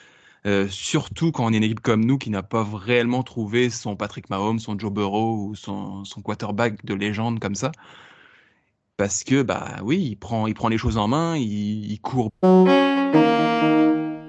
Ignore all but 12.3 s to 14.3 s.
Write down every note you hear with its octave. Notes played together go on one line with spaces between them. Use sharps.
F#3
C#4
D#3 A#3
D#3
D#3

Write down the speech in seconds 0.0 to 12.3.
Euh, surtout quand on est une équipe comme nous qui n'a pas réellement trouvé son Patrick Mahomes, son Joe Burrow ou son, son, quarterback de légende comme ça. Parce que, bah oui, il prend, il prend les choses en main, il, il court